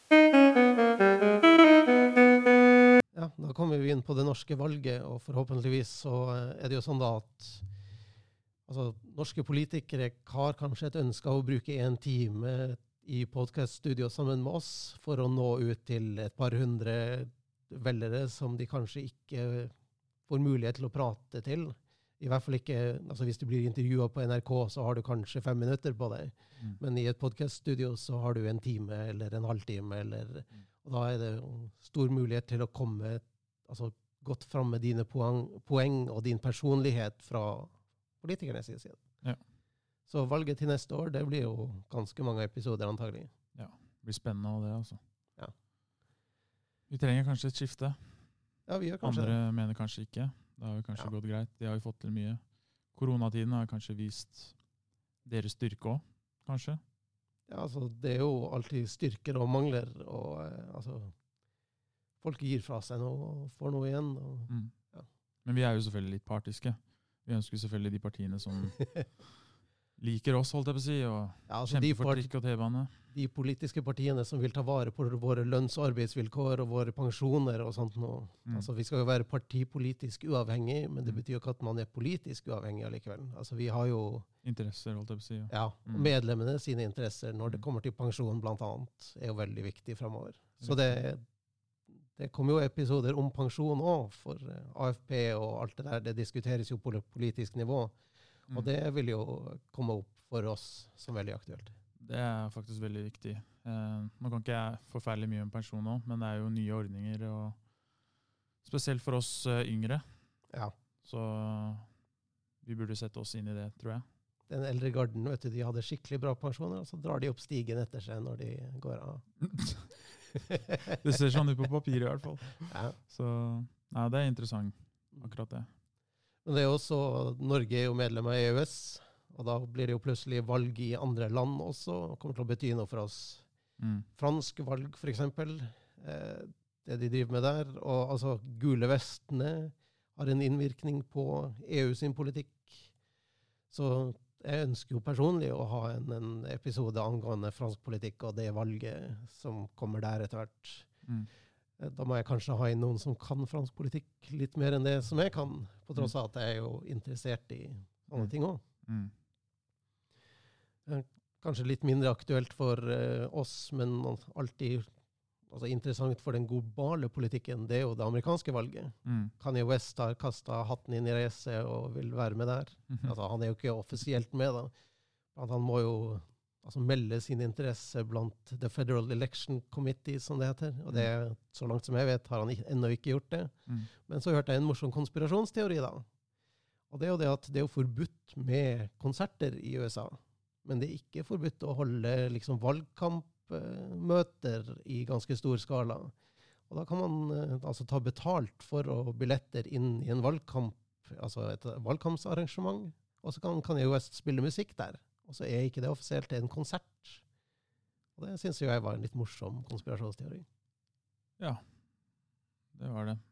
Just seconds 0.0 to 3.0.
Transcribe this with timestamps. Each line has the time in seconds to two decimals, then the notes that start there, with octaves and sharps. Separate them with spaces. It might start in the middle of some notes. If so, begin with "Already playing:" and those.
0.11 D#4
0.33 C#4
0.56 B3
0.77 A#3
1.00 G3
1.21 G#3
1.43 E4
1.59 E4
1.65 D#4
1.87 B3
2.16 B3
2.46 B3